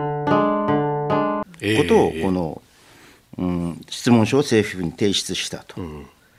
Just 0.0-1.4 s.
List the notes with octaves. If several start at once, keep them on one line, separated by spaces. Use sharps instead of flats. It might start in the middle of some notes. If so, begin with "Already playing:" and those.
Already playing: D3
G#3 D4
D3
G#3 D4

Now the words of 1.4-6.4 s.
ことをこの、うん、質問書を政府に提出したと、